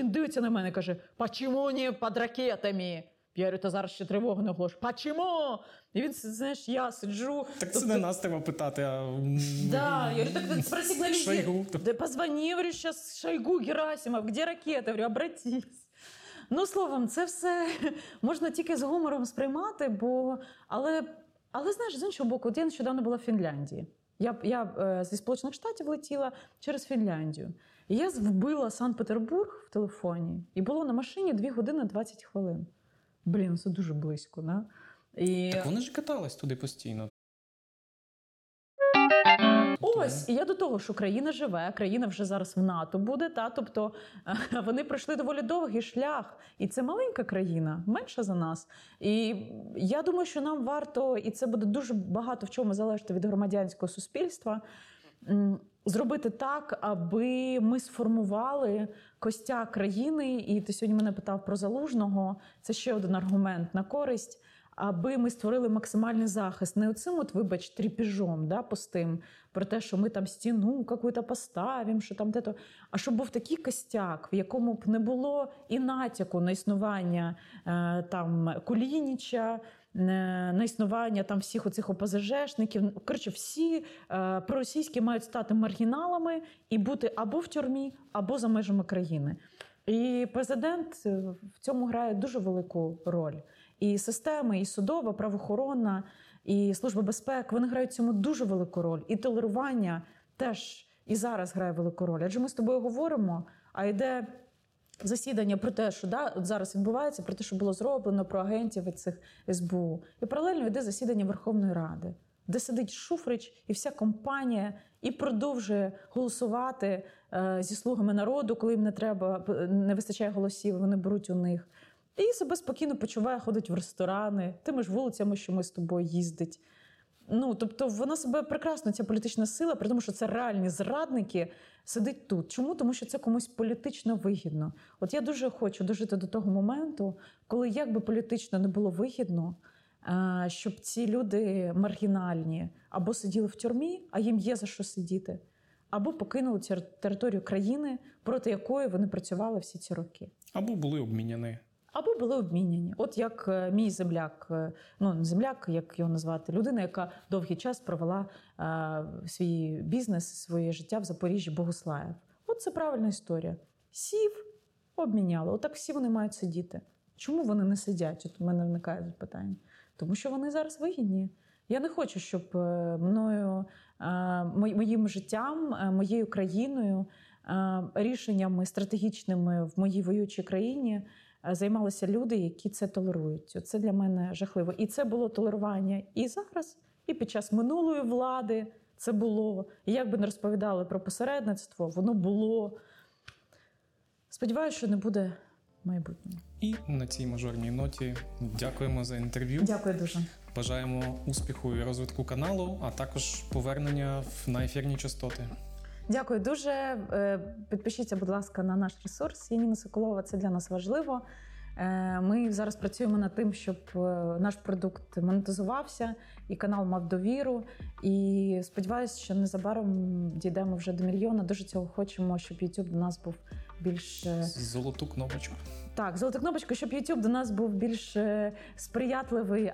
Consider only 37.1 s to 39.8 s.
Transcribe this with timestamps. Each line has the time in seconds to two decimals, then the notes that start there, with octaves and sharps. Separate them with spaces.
38.81 C#5
38.95 C#4 G4
39.10 G4 D#5
39.25 G3 E4 F5 A5
39.39 G3 A3 C#4